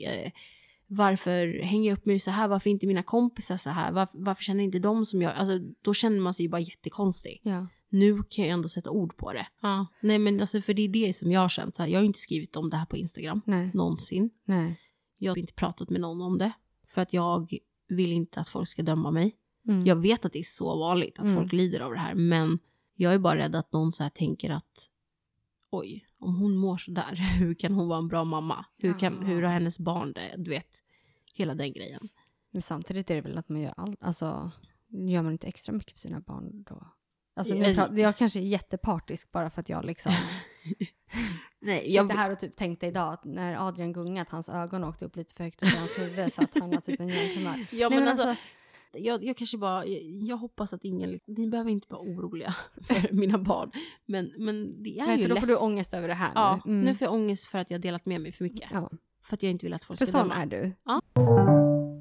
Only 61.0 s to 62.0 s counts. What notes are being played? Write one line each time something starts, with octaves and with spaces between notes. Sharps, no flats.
B2
A#2
G3
D3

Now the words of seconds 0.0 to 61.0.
Eh, Varför hänger jag upp mig så här? Varför inte mina kompisar så här? Varför, varför känner inte de som jag? Alltså, då känner man sig ju bara jättekonstig Ja. nu kan jag ändå sätta ord på det. Ja. Nej men alltså för det är det som jag har känt. Så här, jag har ju inte skrivit om det här på Instagram Nej. någonsin. Nej. Jag har inte pratat med någon om det. För att jag vill inte att folk ska döma mig. Mm. Jag vet att det är så vanligt att Mm. folk lider av det här. Men jag är bara rädd att någon så här tänker att oj, om hon mår så där, hur kan hon vara en bra mamma? Hur, kan, hur har hennes barn det? Du vet, hela den grejen. Men samtidigt är det väl att man gör allt, alltså gör man inte extra mycket för sina barn då? Alltså, Jag- jag kanske är jättepartisk bara för att jag liksom Nej, jag... sitter här och typ tänkte idag att när Adrian gungat, att hans ögon åkte upp lite för högt över hans huvud så att han har typ en hjärntumör. Ja, Nej, men alltså, jag, jag kanske bara, jag, jag hoppas att ingen, ni behöver inte vara oroliga för mina barn. Men, men det är nej, ju för då får du ångest över det här Ja, nu. Mm. nu får jag ångest för att jag delat med mig för mycket. ja. För att jag inte vill att folk För ska sån döma. är du, Ja.